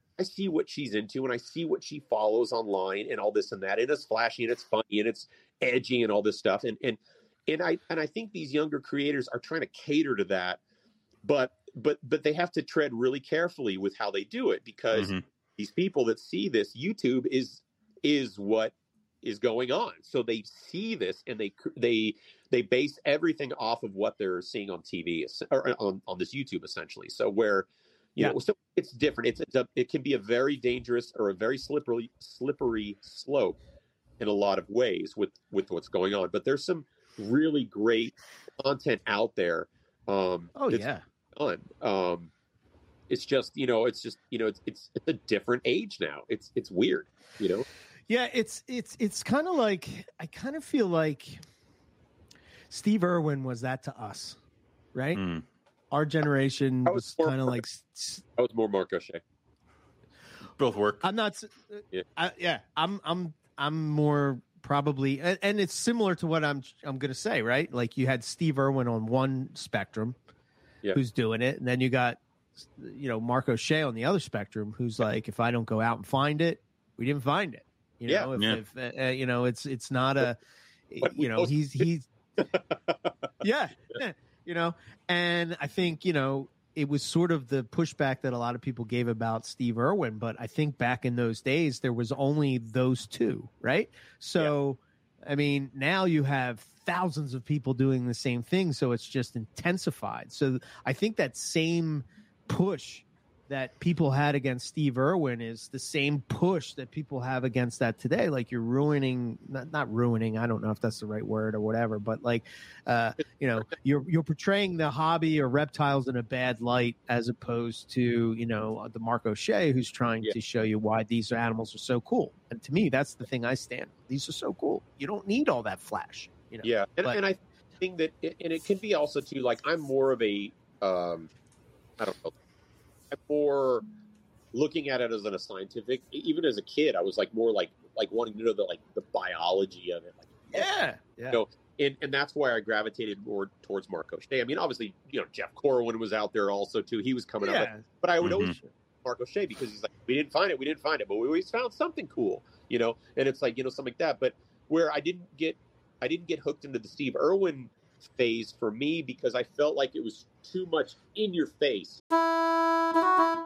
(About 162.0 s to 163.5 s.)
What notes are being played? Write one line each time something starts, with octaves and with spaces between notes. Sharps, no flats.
E4
E4
F#4
E4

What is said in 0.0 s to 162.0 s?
I see what she's into and I see what she follows online and all this and that and it's flashy and it's funny and it's edgy and all this stuff and and and I and I think these younger creators are trying to cater to that but but but they have to tread really carefully with how they do it because mm-hmm these people that see this YouTube is is what is going on. So they see this and they they they base everything off of what they're seeing on TV or on, on this YouTube essentially. So where you yeah. know so it's different. It's, it's a, it can be a very dangerous or a very slippery slippery slope in a lot of ways with with what's going on. But there's some really great content out there. Um, oh yeah. On um, it's just you know it's just you know it's it's, it's a different age now. It's it's weird, you know. Yeah, it's it's it's kind of like I kind of feel like Steve Irwin was that to us, right? Mm. Our generation I was, was kind of like s- I was more Mark O'Shea. Both work. I'm not. Yeah. I, yeah, I'm. I'm. I'm more probably, and, and it's similar to what I'm. I'm going to say, right? Like you had Steve Irwin on one spectrum, Yeah. who's doing it, and then you got, you know, Mark O'Shea on the other spectrum, who's like, if I don't go out and find it, we didn't find it. You Yeah. know, if, Yeah. if uh, uh, you know, it's it's not a, you know, he's he's, yeah, yeah, you know, and I think you know it was sort of the pushback that a lot of people gave about Steve Irwin, but I think back in those days there was only those two, right? So, I mean, now you have thousands of people doing the same thing, so it's just intensified. So, I think that same push that people had against Steve Irwin is the same push that people have against that today. Like you're ruining, not, not ruining. I don't know if that's the right word or whatever, but like, uh, you know, you're, you're portraying the hobby or reptiles in a bad light as opposed to, you know, the Mark O'Shea who's trying Yeah. to show you why these animals are so cool. And to me, that's the thing I stand. These are so cool. You don't need all that flash, you know? Yeah, and, But- and I think that, and it can be also too like I'm more of a, um, I don't know, I'm looking at it as in a scientific. Even as a kid, I was like more like like wanting to know the like the biology of it, like Yeah. Yeah. No, and and that's why I gravitated more towards Mark O'Shea. I mean, obviously, you know, Jeff Corwin was out there also too. He was coming up, but I would Mhm. always Mark O'Shea because he's like, we didn't find it, we didn't find it, but we always found something cool, you know. And it's like you know something like that. But where I didn't get, I didn't get hooked into the Steve Irwin phase for me because I felt like it was too much in your face.